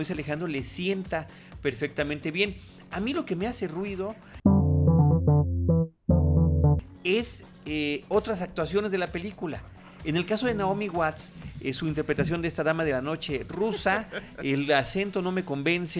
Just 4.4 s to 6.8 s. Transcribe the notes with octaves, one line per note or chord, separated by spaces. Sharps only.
F2 D3 G3
E3
D3
E3
D3
E3
E2 D3 F3
E3
D3